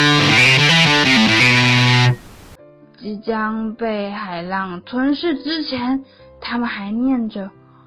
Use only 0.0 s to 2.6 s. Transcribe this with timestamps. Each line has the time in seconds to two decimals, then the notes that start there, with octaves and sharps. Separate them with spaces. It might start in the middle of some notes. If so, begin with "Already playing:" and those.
Already playing: D3
0.19 G#2
0.29 A2
0.37 B2
0.45 C3
0.58 D3
0.69 E3
0.86 D3
1.04 C3
1.17 A2
1.28 A2
1.40 B2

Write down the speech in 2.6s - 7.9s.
即将被海浪吞噬之前，他们还念着。